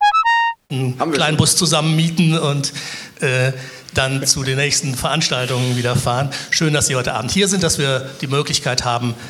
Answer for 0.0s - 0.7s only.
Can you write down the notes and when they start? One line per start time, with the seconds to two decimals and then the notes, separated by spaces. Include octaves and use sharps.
0.01 G#5
0.13 E6
0.25 A#5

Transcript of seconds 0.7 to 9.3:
einen kleinen Bus zusammen mieten und äh, dann zu den nächsten Veranstaltungen wieder fahren. Schön, dass Sie heute Abend hier sind, dass wir die Möglichkeit haben,